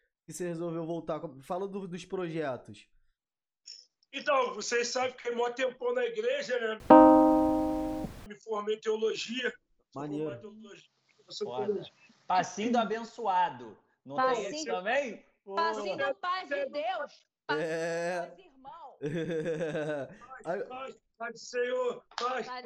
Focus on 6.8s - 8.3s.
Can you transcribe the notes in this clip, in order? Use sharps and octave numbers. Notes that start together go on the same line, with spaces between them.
C4 D#4